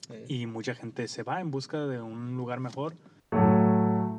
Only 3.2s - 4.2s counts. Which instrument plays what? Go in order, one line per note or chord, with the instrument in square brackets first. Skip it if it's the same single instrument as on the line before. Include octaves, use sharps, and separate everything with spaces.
[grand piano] A2 F#3 A3